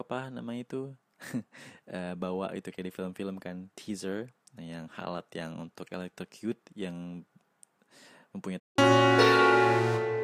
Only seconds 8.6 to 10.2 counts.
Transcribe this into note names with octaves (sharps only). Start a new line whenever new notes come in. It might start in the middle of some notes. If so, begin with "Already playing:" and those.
A#2 C#4 F#4
A3 A4 A#4